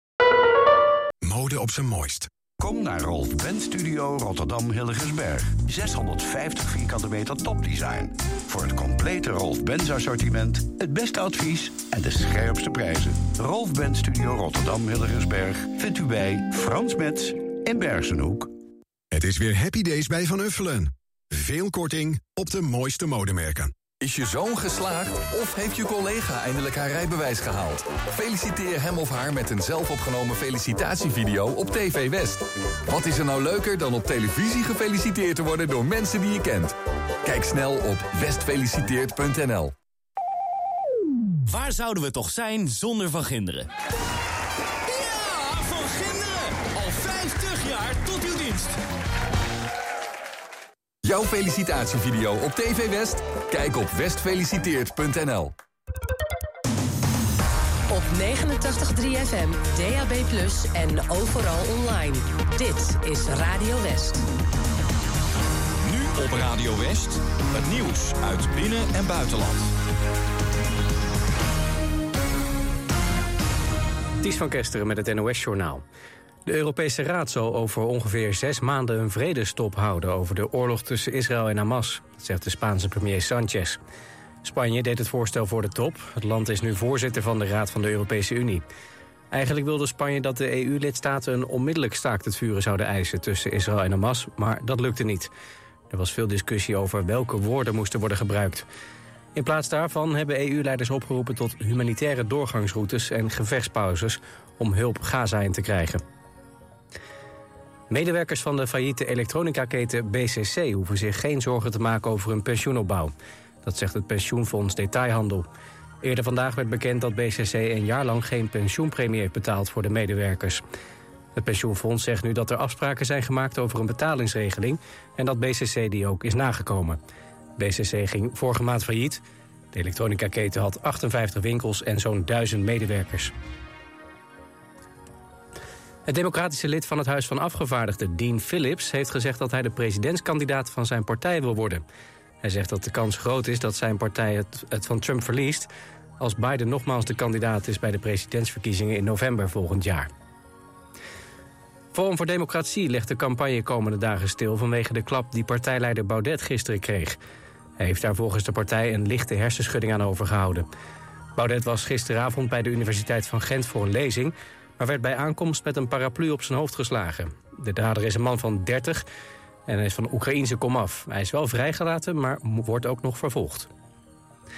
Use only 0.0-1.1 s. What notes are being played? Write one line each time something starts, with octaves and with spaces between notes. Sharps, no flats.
B4
B4
A#4
C#5
D5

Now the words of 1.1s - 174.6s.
Mode op zijn mooist. Kom naar Rolf Benz Studio Rotterdam Hilligensberg. 650 vierkante meter topdesign. Voor het complete Rolf Benz assortiment, het beste advies en de scherpste prijzen. Rolf Benz Studio Rotterdam Hilligensberg vindt u bij Frans Metz in Bergenhoek. Het is weer Happy Days bij Van Uffelen. Veel korting op de mooiste modemerken. Is je zoon geslaagd of heeft je collega eindelijk haar rijbewijs gehaald? Feliciteer hem of haar met een zelfopgenomen felicitatievideo op TV West. Wat is er nou leuker dan op televisie gefeliciteerd te worden door mensen die je kent? Kijk snel op westfeliciteert.nl. Waar zouden we toch zijn zonder Van Ginderen? Ja, Van Ginderen! Al 50 jaar tot uw dienst. Jouw felicitatievideo op TV West? Kijk op westfeliciteert.nl. Op 89.3 FM, DAB+, en overal online. Dit is Radio West. Nu op Radio West, het nieuws uit binnen- en buitenland. Ties van Kesteren met het NOS-journaal. De Europese Raad zal over ongeveer zes maanden een vredestop houden... over de oorlog tussen Israël en Hamas, zegt de Spaanse premier Sanchez. Spanje deed het voorstel voor de top. Het land is nu voorzitter van de Raad van de Europese Unie. Eigenlijk wilde Spanje dat de EU-lidstaten een onmiddellijk staakt het vuren zouden eisen... tussen Israël en Hamas, maar dat lukte niet. Er was veel discussie over welke woorden moesten worden gebruikt. In plaats daarvan hebben EU-leiders opgeroepen tot humanitaire doorgangsroutes en gevechtspauzes om hulp Gaza in te krijgen. Medewerkers van de failliete elektronica-keten BCC hoeven zich geen zorgen te maken over hun pensioenopbouw. Dat zegt het pensioenfonds Detailhandel. Eerder vandaag werd bekend dat BCC een jaar lang geen pensioenpremie heeft betaald voor de medewerkers. Het pensioenfonds zegt nu dat er afspraken zijn gemaakt over een betalingsregeling en dat BCC die ook is nagekomen. BCC ging vorige maand failliet. De elektronica-keten had 58 winkels en zo'n 1000 medewerkers. Het democratische lid van het Huis van Afgevaardigden, Dean Phillips... heeft gezegd dat hij de presidentskandidaat van zijn partij wil worden. Hij zegt dat de kans groot is dat zijn partij het, van Trump verliest... als Biden nogmaals de kandidaat is bij de presidentsverkiezingen in november volgend jaar. Forum voor Democratie legt de campagne komende dagen stil... vanwege de klap die partijleider Baudet gisteren kreeg. Hij heeft daar volgens de partij een lichte hersenschudding aan overgehouden. Baudet was gisteravond bij de Universiteit van Gent voor een lezing... maar werd bij aankomst met een paraplu op zijn hoofd geslagen. De dader is een man van 30 en hij is van Oekraïense komaf. Hij is wel vrijgelaten, maar wordt ook nog vervolgd.